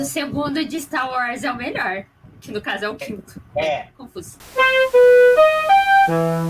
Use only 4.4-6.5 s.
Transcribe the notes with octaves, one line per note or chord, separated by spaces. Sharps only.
C5
B4
D#5
G5
E3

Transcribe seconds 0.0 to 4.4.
o segundo de Star Wars é o melhor que no caso é o quinto. É, é confuso.